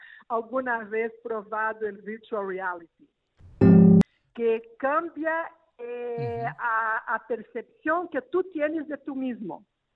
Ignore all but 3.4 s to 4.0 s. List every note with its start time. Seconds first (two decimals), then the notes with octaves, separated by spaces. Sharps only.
3.61 G#2 F3 G#3 C4 G4